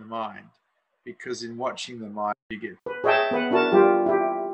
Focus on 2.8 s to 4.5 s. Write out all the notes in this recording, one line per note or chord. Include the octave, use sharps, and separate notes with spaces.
B4
G#4 C#5 D#5 E5 G5 A5
B3 B4 F#5
D4 E4 F#4 A#4 A5
G3 F4 G4
E4 G4